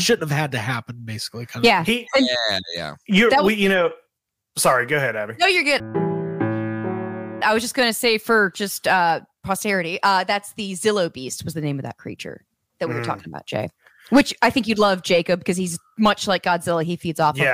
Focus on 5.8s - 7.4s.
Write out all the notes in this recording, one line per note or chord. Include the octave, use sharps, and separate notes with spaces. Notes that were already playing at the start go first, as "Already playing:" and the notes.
Already playing: A2
E3 G3
A2
F#3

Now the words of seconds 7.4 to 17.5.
I was just going to say for just uh posterity, uh that's the Zillo Beast was the name of that creature that we were Mm. talking about, Jay. Which I think you'd love Jacob because he's much like Godzilla. He feeds off Yeah.